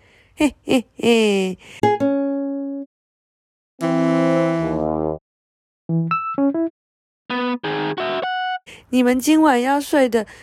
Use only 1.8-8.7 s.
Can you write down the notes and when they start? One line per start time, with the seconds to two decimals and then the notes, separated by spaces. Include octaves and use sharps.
1.83 G#4
2.00 C#4
3.82 E3 C4
4.61 D#2
5.89 E3
6.11 E6
6.38 C#4
6.54 E4
7.30 B3
7.64 D#3 G#4
7.98 F#4 E5
8.23 F#5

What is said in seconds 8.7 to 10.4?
你们今晚要睡的，